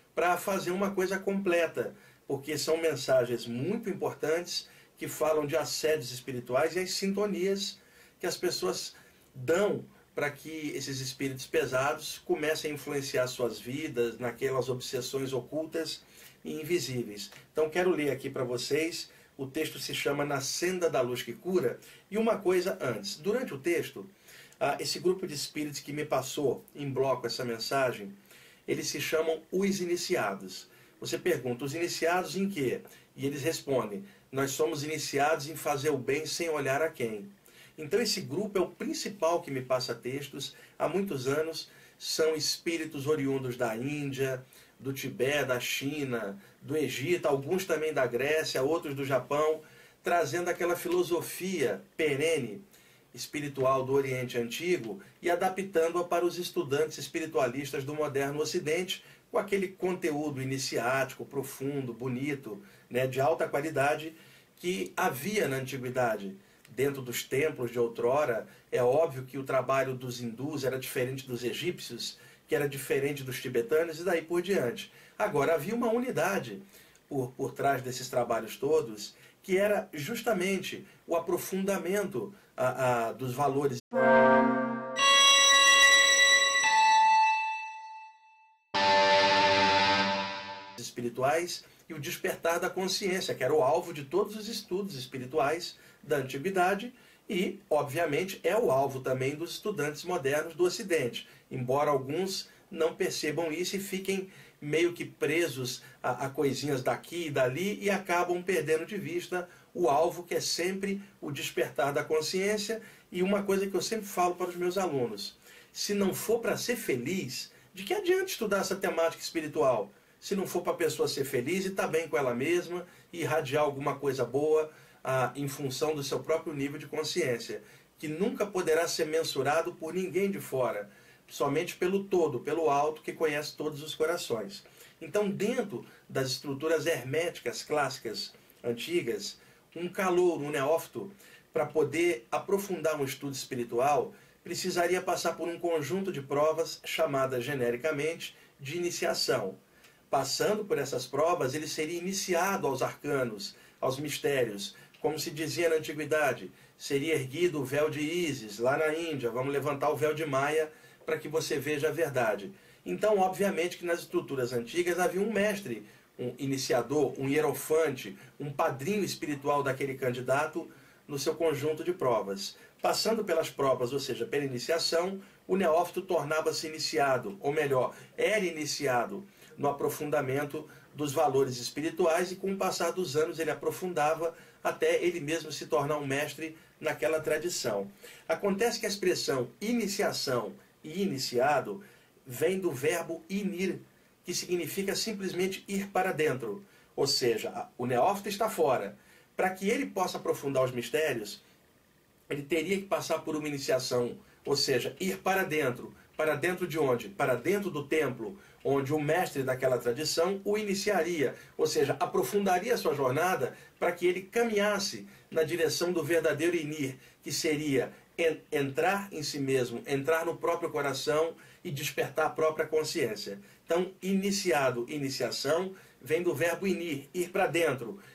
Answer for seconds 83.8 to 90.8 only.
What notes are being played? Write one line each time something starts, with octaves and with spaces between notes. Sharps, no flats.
C3 A#3 C5
C#5 B6
A5
G3 D4